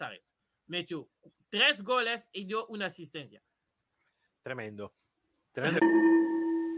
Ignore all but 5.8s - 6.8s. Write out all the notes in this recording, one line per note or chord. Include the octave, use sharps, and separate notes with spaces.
E4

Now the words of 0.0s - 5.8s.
Arezzo. Metió tres goles y dio una asistencia. Tremendo. Tremendo